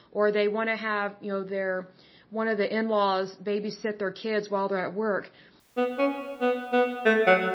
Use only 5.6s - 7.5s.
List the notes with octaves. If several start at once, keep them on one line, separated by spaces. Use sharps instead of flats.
B3
C#4
B3
B3
A3
F#3